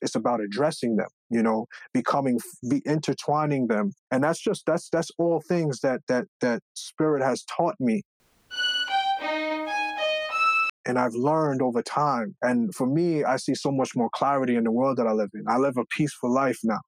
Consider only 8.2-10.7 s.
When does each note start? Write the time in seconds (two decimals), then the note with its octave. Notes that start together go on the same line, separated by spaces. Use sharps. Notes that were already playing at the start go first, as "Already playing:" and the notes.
8.53 F#6
8.89 G5
9.20 D#4
9.67 G#5
9.99 D#5
10.31 E6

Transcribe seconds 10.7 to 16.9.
and I've learned over time. And for me, I see so much more clarity in the world that I live in. I live a peaceful life now.